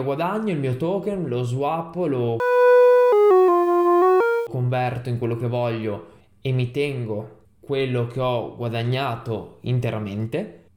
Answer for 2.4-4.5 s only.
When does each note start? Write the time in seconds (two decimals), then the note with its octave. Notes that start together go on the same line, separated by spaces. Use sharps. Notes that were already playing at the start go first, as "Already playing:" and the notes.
Already playing: B4
3.12 G#4
3.31 F#4
3.48 F4
3.66 F4
3.84 F4
4.02 F#4
4.20 A#4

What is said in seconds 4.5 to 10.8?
converto in quello che voglio e mi tengo quello che ho guadagnato interamente,